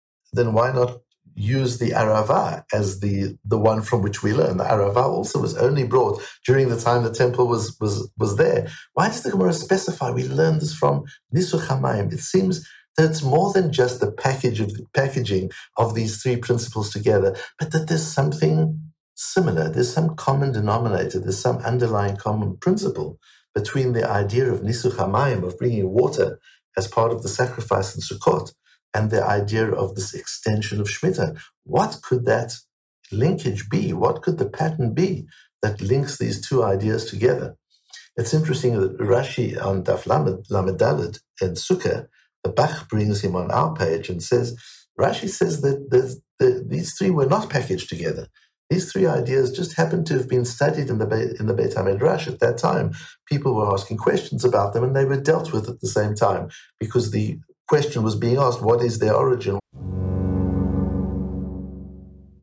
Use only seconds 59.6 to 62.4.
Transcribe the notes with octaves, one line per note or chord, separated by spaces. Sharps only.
C#2 F#2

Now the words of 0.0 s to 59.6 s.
then why not use the Arava as the, the one from which we learn? The Arava also was only brought during the time the temple was, was, was there. Why does the Gemara specify we learn this from Nisuch? It seems that it's more than just the package of the packaging of these three principles together, but that there's something similar. There's some common denominator. There's some underlying common principle between the idea of nisuch of bringing water as part of the sacrifice in Sukkot, and the idea of this extension of Shemitah. What could that linkage be? What could the pattern be that links these two ideas together? It's interesting that Rashi on Daf Lamed, Daled in Sukkah the Bach brings him on our page and says, Rashi says that the, these three were not packaged together. These three ideas just happened to have been studied in the in the Beit HaMidrash at that time. People were asking questions about them, and they were dealt with at the same time because the question was being asked: What is their origin?